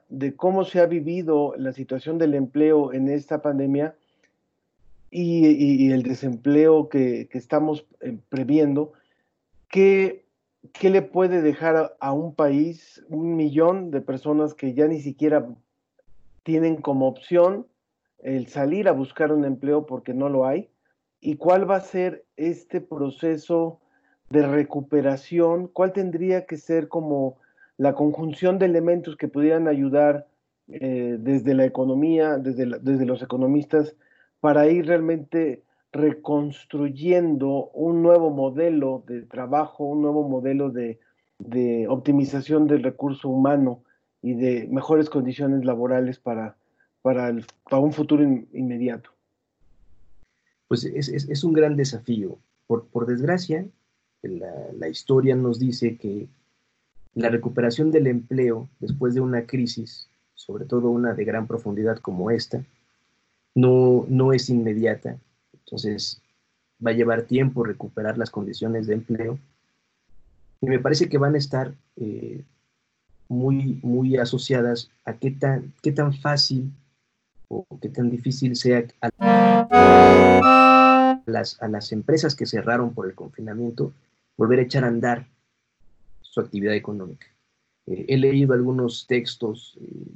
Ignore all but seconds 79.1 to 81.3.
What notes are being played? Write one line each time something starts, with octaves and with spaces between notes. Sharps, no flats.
D3 F3 G3 A#3
F#2 F3 G#3 B3 G#4 F#5
C4 D#5 D6 E6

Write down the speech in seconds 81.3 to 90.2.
las, a las empresas que cerraron por el confinamiento volver a echar a andar su actividad económica. Eh, he leído algunos textos eh,